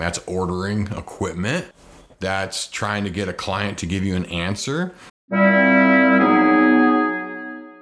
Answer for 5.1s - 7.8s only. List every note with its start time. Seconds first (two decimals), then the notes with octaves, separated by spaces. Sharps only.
5.31 A#2 G3 C4 E4
6.19 F#3 B3 D#4 G#4